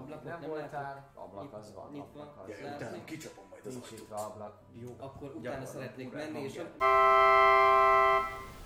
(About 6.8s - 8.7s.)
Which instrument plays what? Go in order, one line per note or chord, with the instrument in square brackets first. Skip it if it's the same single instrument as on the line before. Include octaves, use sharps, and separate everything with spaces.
[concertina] G4 E5 C6